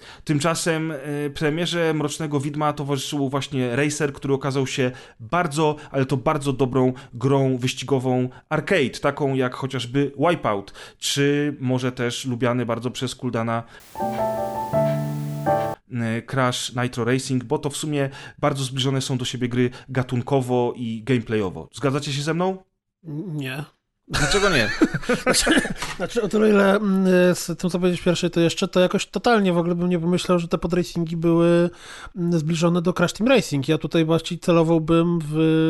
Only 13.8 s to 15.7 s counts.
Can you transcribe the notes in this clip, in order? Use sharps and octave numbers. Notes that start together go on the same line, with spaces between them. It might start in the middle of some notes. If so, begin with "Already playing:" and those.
A5
B2 A3 D5 G5
E5 A5
D5 G5
A5
D3 A3 E5 A5
A2 A3 D5 G5